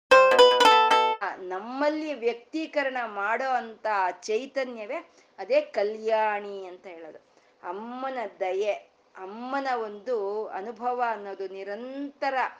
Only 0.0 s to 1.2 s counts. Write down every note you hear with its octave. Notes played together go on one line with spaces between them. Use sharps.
G3 C5
B2
B4
B2
B4
A4
B3
B2 A4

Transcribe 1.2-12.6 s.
ನಮ್ಮಲ್ಲಿ ವ್ಯಕ್ತೀಕರಣ ಮಾಡೋ ಅಂತ ಚೈತನ್ಯವೇ ಅದೇ ಕಲ್ಯಾಣಿ ಅಂತ ಹೇಳೋದು. ಅಮ್ಮನ ದಯೆ, ಅಮ್ಮನ ಒಂದು ಅನುಭವ ಅನ್ನೋದು ನಿರಂತರ